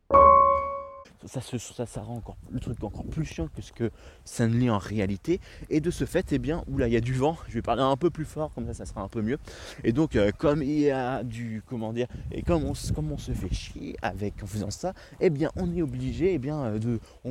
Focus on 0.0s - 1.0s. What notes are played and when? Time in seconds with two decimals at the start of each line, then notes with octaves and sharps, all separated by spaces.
0.11 C#5
0.14 C#6
0.17 C6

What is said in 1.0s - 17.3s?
ça, se, ça, ça rend encore le truc encore plus chiant que ce que ça ne l'est en réalité. Et de ce fait eh bien oula il y a du vent je vais parler un peu plus fort comme ça ça sera un peu mieux. Et donc euh, comme il y a du comment dire et comme on, on se fait chier avec en faisant ça, eh bien on est obligé, eh bien euh, on